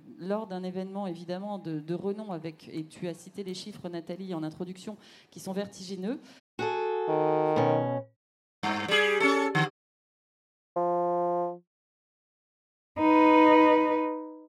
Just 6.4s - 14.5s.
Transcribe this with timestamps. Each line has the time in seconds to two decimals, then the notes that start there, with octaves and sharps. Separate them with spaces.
6.59 F#4 G#4 A4
7.09 D#3
7.56 B2 C#4
8.63 G2
8.88 G3 G#4
9.20 C#4 A4
9.55 D3
10.76 F3
12.99 D#4 B4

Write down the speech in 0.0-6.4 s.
Lors d'un événement évidemment de, renom avec, et tu as cité les chiffres Nathalie en introduction, qui sont vertigineux,